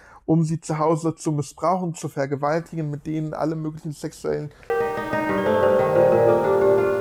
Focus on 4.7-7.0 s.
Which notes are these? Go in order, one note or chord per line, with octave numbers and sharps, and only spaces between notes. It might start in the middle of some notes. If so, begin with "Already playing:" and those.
Already playing: G4 A#4
D#4
D#4
D#4
G2
D5
A3 C5
D5
G2 C5
D#3 D5
A#2 C5
A#2 A#4
A#3 A4
D4 G4
D4 G4
F4